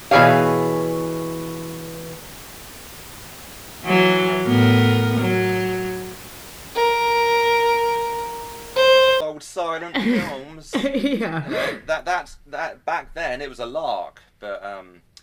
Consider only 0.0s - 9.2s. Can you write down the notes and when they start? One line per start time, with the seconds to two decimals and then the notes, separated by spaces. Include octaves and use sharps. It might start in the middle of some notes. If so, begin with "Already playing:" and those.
0.11 B2 E3 G#4 C#5 F5
3.85 E3 F#3
4.46 A2 B3 A#4
5.21 F#3
6.75 A#4
8.76 C5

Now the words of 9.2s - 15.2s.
old silent films. yeah. You know, that that's that back then it was a lark, but um,